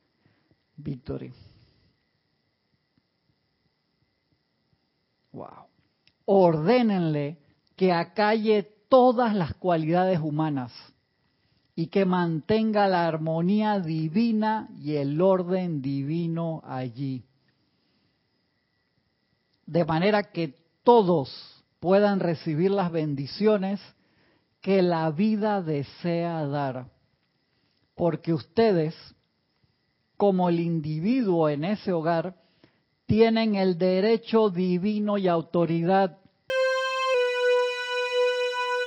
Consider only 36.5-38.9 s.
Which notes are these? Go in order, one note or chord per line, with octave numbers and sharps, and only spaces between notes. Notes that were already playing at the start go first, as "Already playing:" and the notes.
Already playing: C5
B4